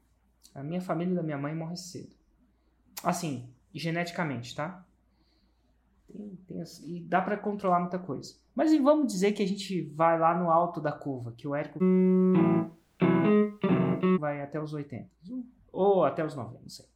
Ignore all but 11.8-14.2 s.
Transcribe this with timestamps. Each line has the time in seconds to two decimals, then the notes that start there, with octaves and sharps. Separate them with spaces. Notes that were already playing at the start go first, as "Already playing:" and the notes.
Already playing: F#3
12.35 A2 E3
13.02 E2 C3 E3 F#3
13.24 G#3
13.64 G3
13.69 F2 C3 D#3 F#3
14.03 F#3